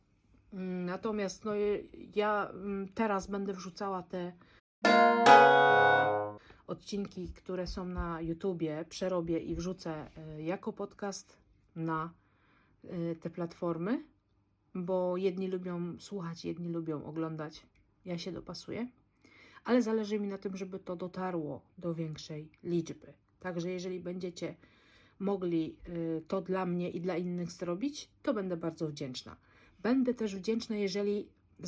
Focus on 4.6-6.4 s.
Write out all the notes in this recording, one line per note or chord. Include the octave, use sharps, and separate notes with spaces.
G#3 A#3 F4
C#3 B3 C#4 G#4 F#5
G#2